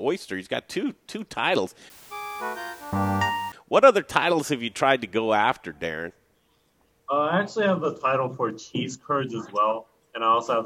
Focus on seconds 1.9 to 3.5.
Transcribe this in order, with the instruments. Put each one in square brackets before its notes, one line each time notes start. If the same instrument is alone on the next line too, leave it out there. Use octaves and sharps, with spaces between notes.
[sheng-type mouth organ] G#4 D6
A3 F#4 B4
F4 A#5 G6
D4
[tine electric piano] G2 [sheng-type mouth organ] A#3 D4 G4
[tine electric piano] A#5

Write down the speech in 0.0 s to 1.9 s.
oyster. He's got two two titles.